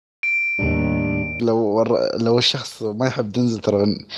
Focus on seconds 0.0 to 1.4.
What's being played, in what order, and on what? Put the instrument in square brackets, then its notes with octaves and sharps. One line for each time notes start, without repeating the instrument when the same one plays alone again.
[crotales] D7
[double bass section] D#2 [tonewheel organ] A2 G3 D4